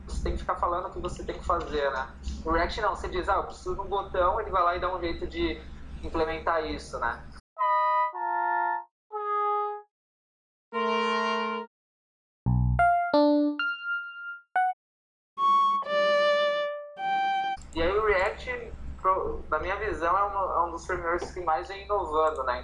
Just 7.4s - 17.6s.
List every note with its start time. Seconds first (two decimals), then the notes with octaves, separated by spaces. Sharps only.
7.59 D#5 B5
8.14 F4 A5 A#5
9.14 G#4
10.74 A3 A#4 C6
12.46 B1
12.79 F5
13.14 D4
13.59 F6
14.56 F#5
15.39 C#6
15.86 D5
17.00 G5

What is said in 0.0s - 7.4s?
Você tem que ficar falando o que você tem que fazer, né? React não, você diz, ah, eu preciso de um botão, ele vai lá e dá um jeito de implementar isso, né?